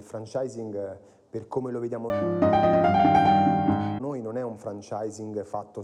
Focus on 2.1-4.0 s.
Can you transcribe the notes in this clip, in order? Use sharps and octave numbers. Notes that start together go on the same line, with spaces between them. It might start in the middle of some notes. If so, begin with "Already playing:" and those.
Already playing: G#2 D5
F3
G#2 D#5
G5
F3 D#5
D#5
G2 F5
G5
F5
D#3 G5
G5
G2 G5
D#3
G#2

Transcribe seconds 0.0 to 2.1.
franchising, per come lo vediamo